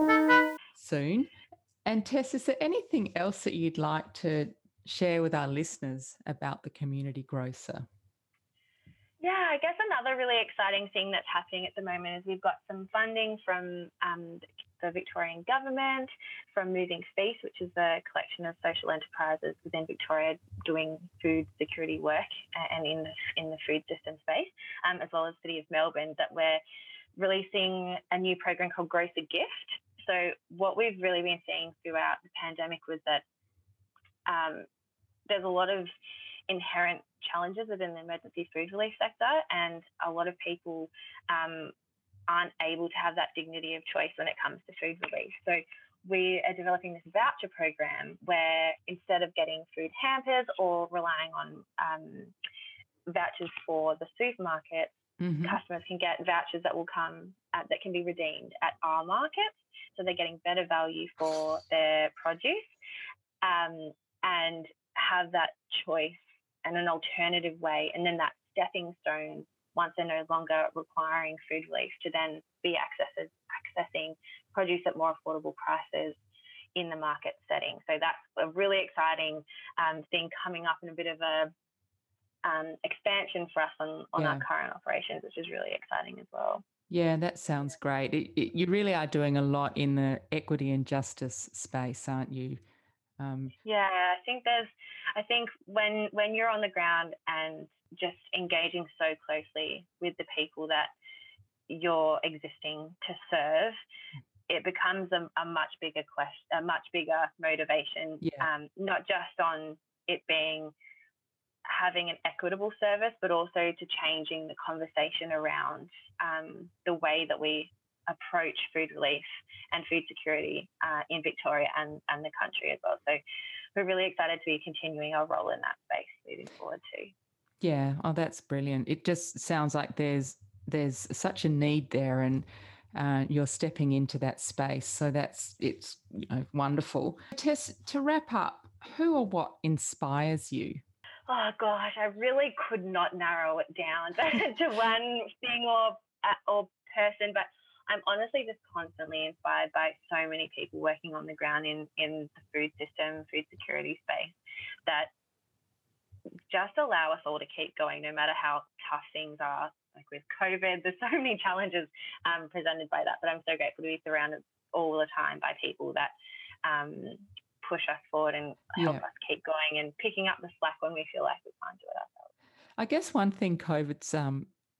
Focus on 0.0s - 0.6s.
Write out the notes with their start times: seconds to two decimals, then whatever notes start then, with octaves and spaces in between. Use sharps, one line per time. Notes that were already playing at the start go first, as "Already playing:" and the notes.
Already playing: D#4
0.08 A4
0.29 B4